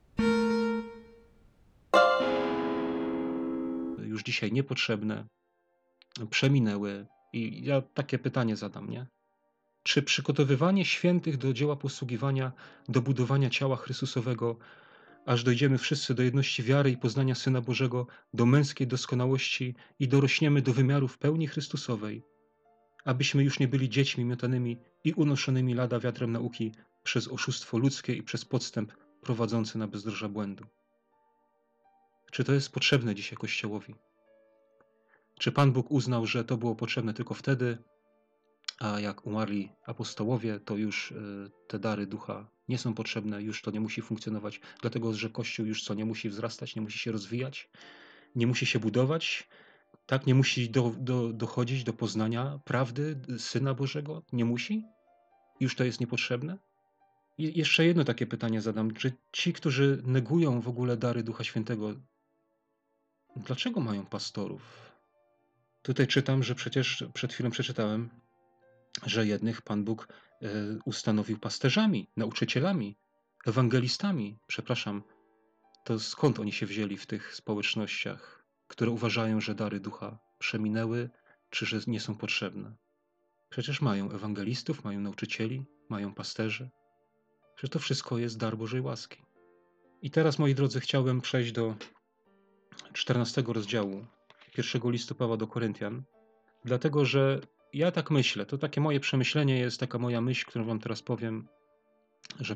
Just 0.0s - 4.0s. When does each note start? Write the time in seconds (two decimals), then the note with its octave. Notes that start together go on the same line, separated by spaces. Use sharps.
0.19 A3 A#4
1.94 C5 D5 F5
2.20 C4 E4 G#4